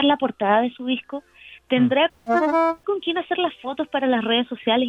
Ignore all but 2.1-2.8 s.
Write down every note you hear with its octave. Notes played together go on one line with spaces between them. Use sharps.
A#3
F4
D#4
D4
E4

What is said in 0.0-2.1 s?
la portada de su disco? ¿Tendrá